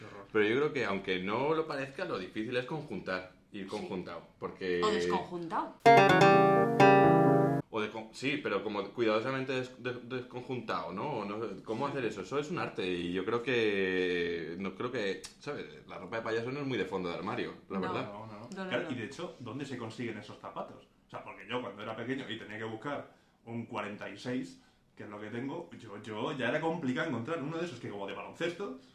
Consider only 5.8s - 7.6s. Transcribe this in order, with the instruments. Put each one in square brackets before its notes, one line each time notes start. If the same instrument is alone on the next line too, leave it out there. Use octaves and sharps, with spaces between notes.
[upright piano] C#3 [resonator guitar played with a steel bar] A#3
[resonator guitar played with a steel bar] G3
[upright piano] E3 [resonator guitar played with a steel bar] F#3
[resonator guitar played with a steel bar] G3
[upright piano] C#3
A#3
[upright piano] C#3 [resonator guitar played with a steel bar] G3
[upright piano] E3
C#3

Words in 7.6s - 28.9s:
O de, sí, pero como cuidadosamente des- de- desconjuntado, ¿no? ¿Cómo hacer eso? Eso es un arte y yo creo que... No creo que... ¿Sabes? La ropa de payaso no es muy de fondo de armario, la No. verdad. No, no, Claro, no. Y de hecho, ¿dónde se consiguen esos zapatos? O sea, porque yo cuando era pequeño y tenía que buscar un 46, que es lo que tengo, yo, yo ya era complicado encontrar uno de esos que como de baloncesto,